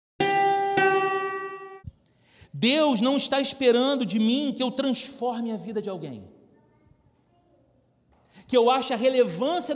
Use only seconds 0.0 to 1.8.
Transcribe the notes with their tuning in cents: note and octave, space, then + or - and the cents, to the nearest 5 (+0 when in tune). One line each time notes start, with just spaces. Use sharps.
G4 +15
G4 -30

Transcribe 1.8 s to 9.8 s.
Deus não está esperando de mim que eu transforme a vida de alguém, que eu ache a relevância